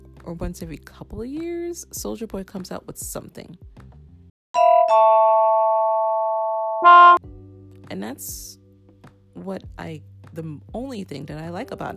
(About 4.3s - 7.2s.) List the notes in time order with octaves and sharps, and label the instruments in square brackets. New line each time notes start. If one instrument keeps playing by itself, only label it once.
[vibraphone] E5 F5 B5
E5 A5 C#6
[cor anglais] F4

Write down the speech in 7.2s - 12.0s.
And that's what I the only thing that I like about